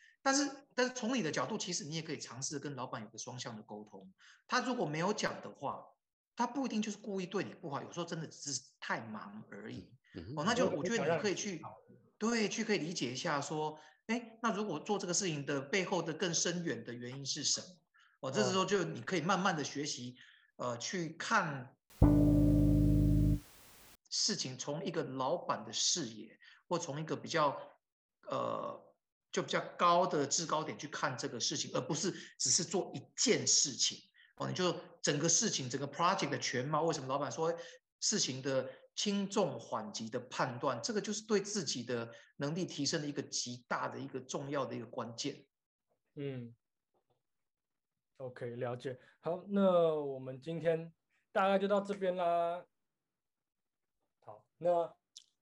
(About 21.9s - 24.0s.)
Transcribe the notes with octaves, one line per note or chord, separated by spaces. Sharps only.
G#1 B2 D4